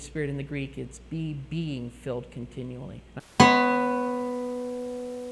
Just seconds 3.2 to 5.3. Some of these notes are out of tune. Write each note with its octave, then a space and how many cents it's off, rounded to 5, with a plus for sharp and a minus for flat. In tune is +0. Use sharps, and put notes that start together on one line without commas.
B3 +5 C#5 -25